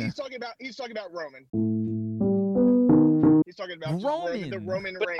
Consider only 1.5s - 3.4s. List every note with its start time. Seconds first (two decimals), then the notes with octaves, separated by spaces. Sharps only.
1.53 A2
1.87 A2
2.21 G3
2.55 B3
2.89 D#3
3.23 D#3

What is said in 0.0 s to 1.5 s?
he's talking about he's talking about Roman.